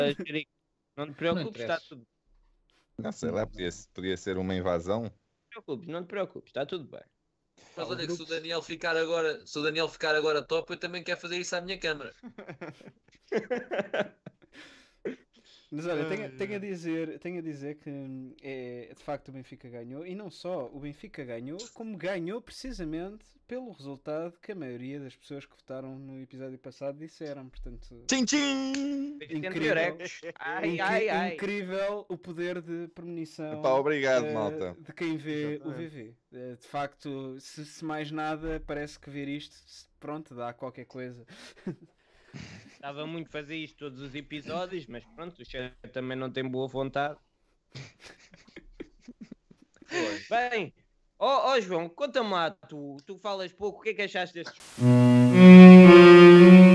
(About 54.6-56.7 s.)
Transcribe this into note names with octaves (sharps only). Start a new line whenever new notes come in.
B2
F#3
F3
F#3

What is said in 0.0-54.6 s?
Jerico, não te preocupes, está tudo. Não sei lá, podia, podia ser uma invasão. Não te preocupes, não te preocupes, está tudo bem. Mas olha que se o Daniel ficar agora, se o Daniel ficar agora top, eu também quero fazer isso à minha câmara. Mas olha, tenho, Ai, tenho a dizer, tenho a dizer que hum, é, de facto o Benfica ganhou e não só o Benfica ganhou, como ganhou precisamente pelo resultado que a maioria das pessoas que votaram no episódio passado disseram. Portanto, Tchim, tchim! Incrível. Ai, ai, ai. incrível o poder de premonição Epá, obrigado, eh, malta. de quem vê o Exatamente. VV. Eh, de facto, se, se mais nada, parece que ver isto, pronto, dá qualquer coisa. Estava muito a fazer isto todos os episódios, mas pronto, o chefe também não tem boa vontade. Bem, ó ó, João, conta-me lá, tu, tu falas pouco, o que é que achaste deste